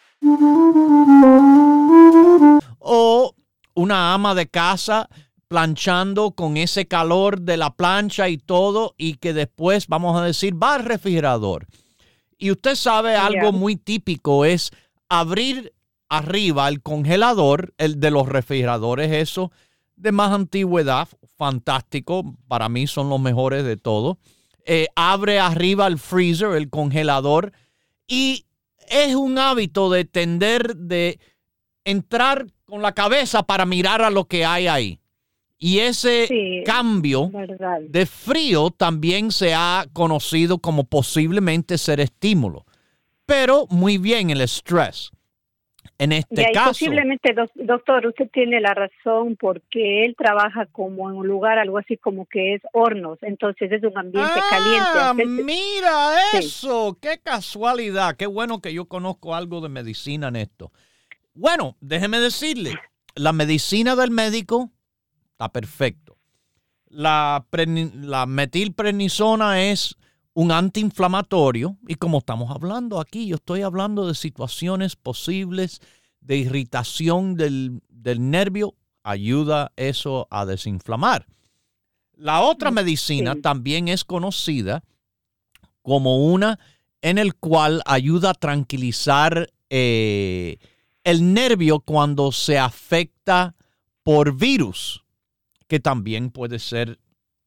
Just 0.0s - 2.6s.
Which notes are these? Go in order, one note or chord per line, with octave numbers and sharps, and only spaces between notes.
D4
D4
E4
D#4
D4
C#4
C4
C#4
D4
E4
E4
F4
D4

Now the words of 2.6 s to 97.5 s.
o una ama de casa planchando con ese calor de la plancha y todo y que después, vamos a decir, va al refrigerador. Y usted sabe algo muy típico es abrir arriba el congelador, el de los refrigeradores, eso de más antigüedad, fantástico, para mí son los mejores de todo. Eh, abre arriba el freezer, el congelador, y es un hábito de tender de entrar con la cabeza para mirar a lo que hay ahí Y ese cambio de frío también se ha conocido como posiblemente ser estímulo. Pero muy bien el estrés. En este caso. Posiblemente, doctor, usted tiene la razón porque él trabaja como en un lugar, algo así como que es hornos, entonces es un ambiente ah, caliente. Mira eso, qué casualidad, qué bueno que yo conozco algo de medicina en esto. Bueno, déjeme decirle, la medicina del médico está perfecto. La, la metilprednisona es un antiinflamatorio y como estamos hablando aquí, yo estoy hablando de situaciones posibles de irritación del, nervio, ayuda eso a desinflamar. La otra medicina también es conocida como una en el cual ayuda a tranquilizar eh, el nervio cuando se afecta por virus, que también puede ser